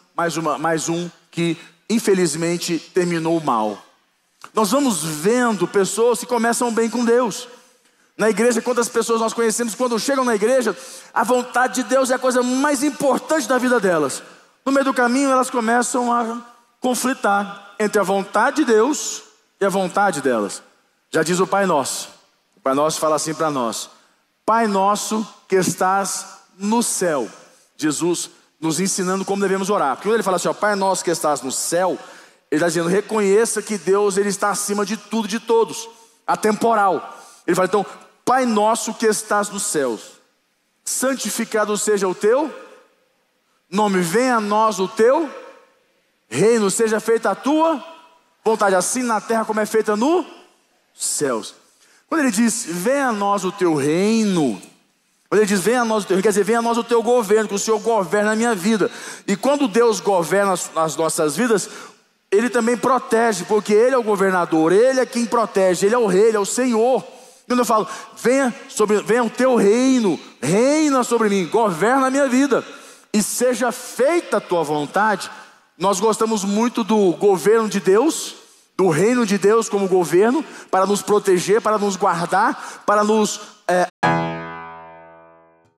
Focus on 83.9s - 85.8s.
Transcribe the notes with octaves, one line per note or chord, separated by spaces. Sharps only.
E2 G#5